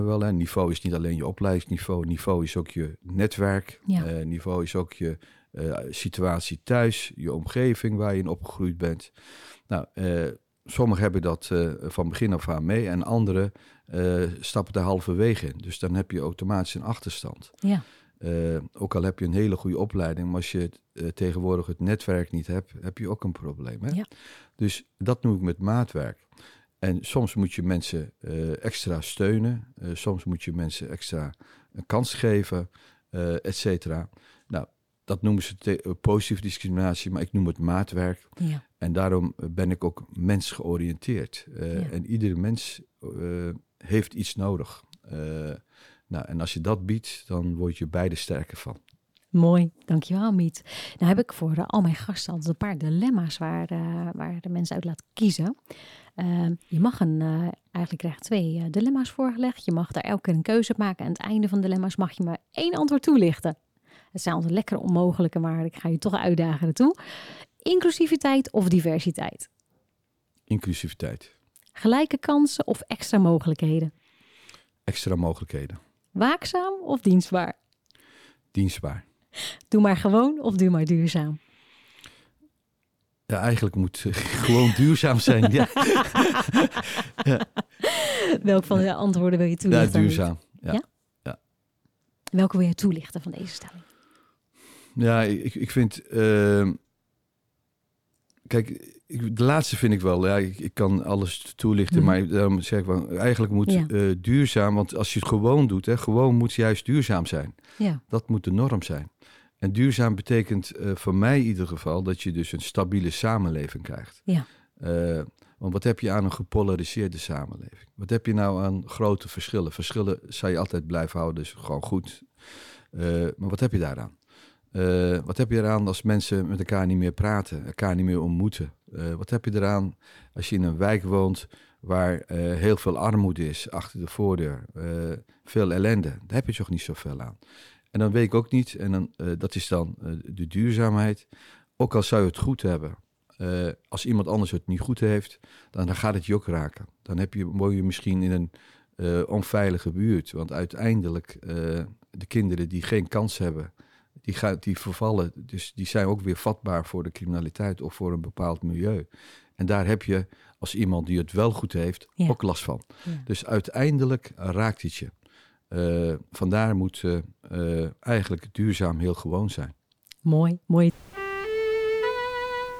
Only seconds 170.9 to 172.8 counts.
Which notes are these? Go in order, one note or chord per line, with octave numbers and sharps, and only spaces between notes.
G4
A4
B4